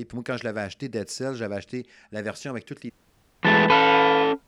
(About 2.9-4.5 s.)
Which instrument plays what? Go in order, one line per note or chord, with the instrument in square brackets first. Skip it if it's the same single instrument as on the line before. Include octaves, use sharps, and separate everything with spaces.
[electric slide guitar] E3 G#3 A3 [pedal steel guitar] B4 A5
[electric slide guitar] C#4 A4 [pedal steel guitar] B4 F5 F#5